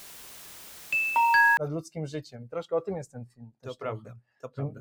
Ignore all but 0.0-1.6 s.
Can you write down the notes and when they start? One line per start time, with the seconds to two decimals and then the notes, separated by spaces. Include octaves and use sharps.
0.93 E7
1.16 A#5
1.34 G#6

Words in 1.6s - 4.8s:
Nad ludzkim życiem. I troszkę o tym jest ten film. To prawda. To prawda.